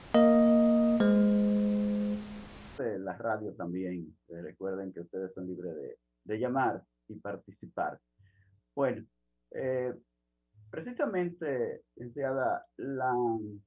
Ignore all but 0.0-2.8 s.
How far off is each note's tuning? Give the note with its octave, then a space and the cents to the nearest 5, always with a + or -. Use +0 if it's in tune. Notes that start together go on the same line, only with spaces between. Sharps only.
A#3 +0 A#4 +0 D#5 +0
G#3 +0 C5 -30